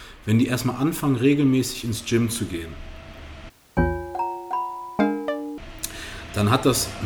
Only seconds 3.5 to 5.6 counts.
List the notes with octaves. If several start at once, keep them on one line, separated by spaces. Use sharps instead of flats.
A#1 E2 F4 C#5 G#5
F#5 A#5
F#5 B5
G#3 D4 A#4 F5 G#5
D5